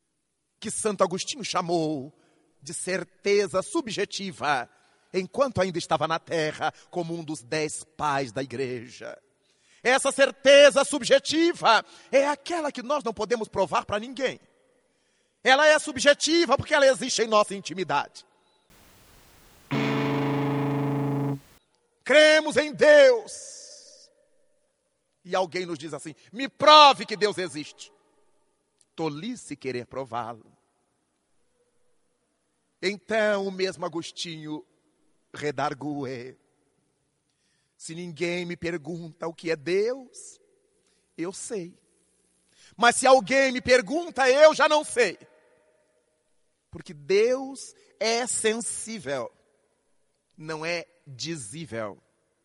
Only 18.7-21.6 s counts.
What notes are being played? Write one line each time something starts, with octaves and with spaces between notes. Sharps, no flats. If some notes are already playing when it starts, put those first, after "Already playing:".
C#3 A3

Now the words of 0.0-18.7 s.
Que Santo Agostinho chamou de certeza subjetiva, enquanto ainda estava na terra, como um dos dez pais da igreja. Essa certeza subjetiva é aquela que nós não podemos provar para ninguém. Ela é subjetiva porque ela existe em nossa intimidade.